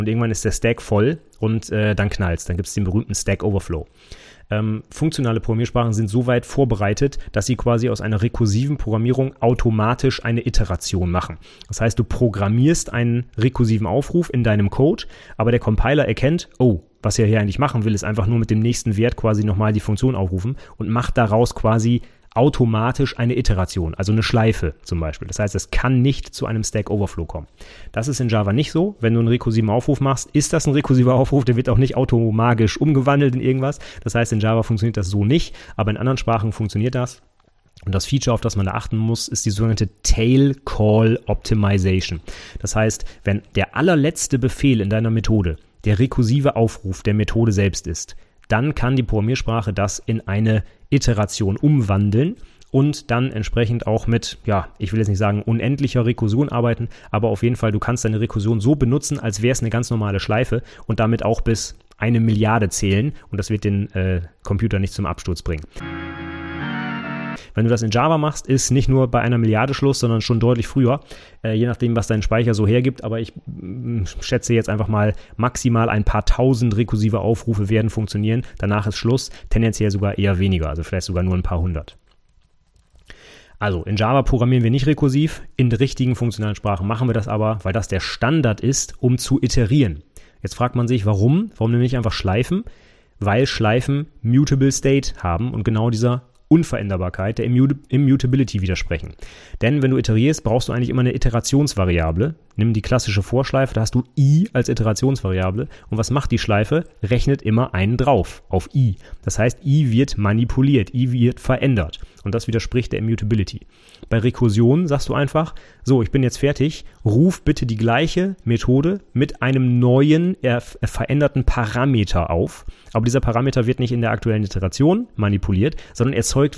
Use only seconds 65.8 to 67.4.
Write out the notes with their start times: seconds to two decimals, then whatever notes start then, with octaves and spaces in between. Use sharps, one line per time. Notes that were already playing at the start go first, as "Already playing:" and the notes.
Already playing: E2 C#3 F3 G#5
66.15 E2 C#3 F3
66.58 D2 D3 F#3 A#3 G5
66.73 F#5
66.88 F5
67.02 D2 D3 F#3 A#3 E5